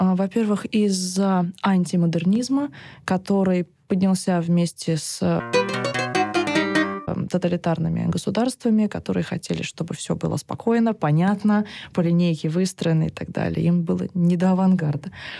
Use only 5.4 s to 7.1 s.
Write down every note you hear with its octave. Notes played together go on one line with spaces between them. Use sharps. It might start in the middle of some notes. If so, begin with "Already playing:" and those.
Already playing: A#2
G3 B4
C5
B2
C#5
B2 C5
G#2 F#4
G#2 F4
D4
G3 D#4
G2 D#4